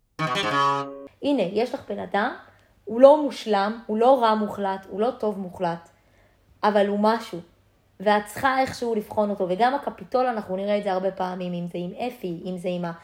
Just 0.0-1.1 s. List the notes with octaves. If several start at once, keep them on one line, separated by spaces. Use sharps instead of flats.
D#3
B2
G3
G#2
C#3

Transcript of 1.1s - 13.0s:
הנה, יש לך בן אדם, הוא לא מושלם, הוא לא רע מוחלט, הוא לא טוב מוחלט, אבל הוא משהו. ואת צריכה איכשהו לבחון אותו, וגם הקפיטול, אנחנו נראה את זה הרבה פעמים, אם זה עם אפי, אם זה עם